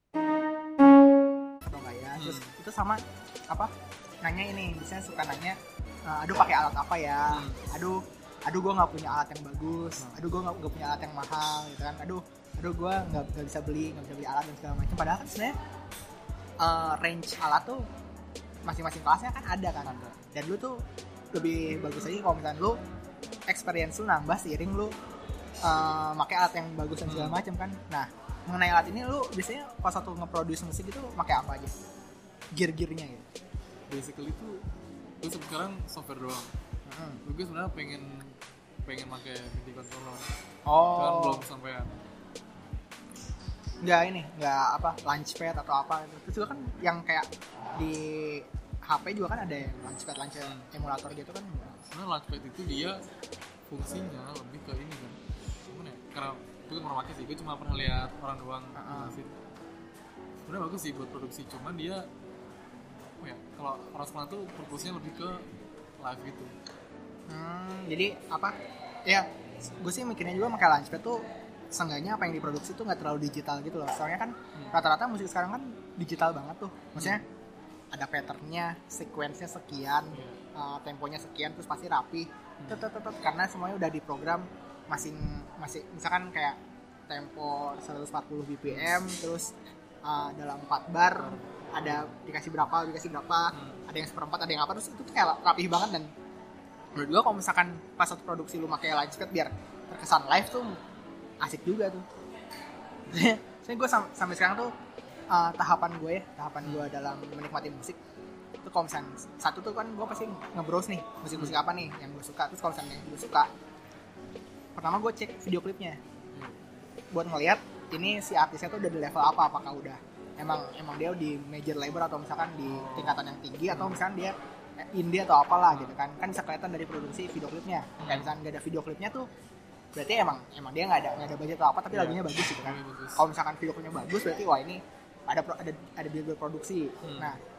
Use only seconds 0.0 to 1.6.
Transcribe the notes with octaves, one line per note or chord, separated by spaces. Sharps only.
D#4
C#4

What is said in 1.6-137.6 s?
atau enggak ya. Terus Hmm. itu sama apa nanya ini biasanya suka nanya "Eh, aduh pakai alat apa ya? Hmm. aduh aduh gue nggak punya alat yang bagus. Hmm. aduh gue nggak punya alat yang mahal gitu kan. Aduh aduh gue nggak nggak bisa beli nggak bisa beli alat dan segala macam. Padahal kan sebenarnya eh, range alat tuh masing-masing kelasnya kan ada kan. Ada. dan lu tuh lebih bagus lagi kalau misalnya lu experience lu nambah seiring lu uh, pakai alat yang bagus dan segala Hmm. macam kan. Nah mengenai alat ini lu biasanya pas waktu nge-produce musik itu pakai apa aja gear-gearnya gitu. Basically tuh gue sekarang software doang. Hmm. gue sebenarnya pengen pengen pakai MIDI controller. Oh. Belum sampai nggak ini nggak apa launchpad atau apa gitu. terus juga kan yang kayak di HP juga kan ada yang launchpad launchpad emulator gitu kan. Sebenarnya launchpad itu dia fungsinya lebih ke ini kan. Gimana ya karena gue kan pernah pakai sih gue cuma pernah lihat orang doang jelasin sebenarnya bagus sih buat produksi cuman dia apa ya kalau orang sekarang tuh purpose-nya lebih ke live gitu. Hmm, jadi apa? Ya, gue sih mikirnya juga pakai launchpad tuh seenggaknya apa yang diproduksi tuh nggak terlalu digital gitu loh. Soalnya kan Hmm. rata-rata musik sekarang kan digital banget tuh. Maksudnya ada patternnya, sequence-nya sekian, Iya. uh, temponya sekian, terus pasti rapi. Tetep, karena semuanya udah diprogram masing masih misalkan kayak tempo 140 BPM, terus uh, dalam 4 bar ada dikasih berapa, dikasih berapa, Hmm. ada yang seperempat, ada yang apa, terus itu tuh kayak rapih banget dan menurut gua kalau misalkan pas satu produksi lu pakai launchpad biar terkesan live tuh asik juga tuh. Saya gue sam- sampai sekarang tuh uh, tahapan gue ya tahapan gue dalam menikmati musik itu kalau misalnya satu tuh kan gue pasti nge-browse nih musik-musik apa nih yang gue suka. Terus kalau misalnya yang gue suka pertama gue cek video klipnya. Buat ngeliat ini si artisnya tuh udah di level apa apakah udah emang emang dia di major label atau misalkan di tingkatan yang tinggi atau misalkan dia indie atau apalah gitu kan. Kan bisa kelihatan dari produksi video klipnya. Kayak misalkan nggak ada video klipnya tuh berarti emang emang dia nggak ada nggak ada budget atau apa tapi Iya. lagunya bagus gitu kan. Bagus. kalau misalkan video klipnya bagus berarti wah ini ada pro- ada ada billboard produksi. Hmm. nah